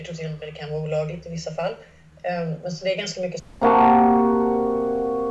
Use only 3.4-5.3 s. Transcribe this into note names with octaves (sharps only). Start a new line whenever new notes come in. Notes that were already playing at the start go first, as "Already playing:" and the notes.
C3 A#3 F#4 A5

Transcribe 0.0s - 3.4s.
tror till och med det kan vara olagligt i vissa fall. Um, så det är ganska mycket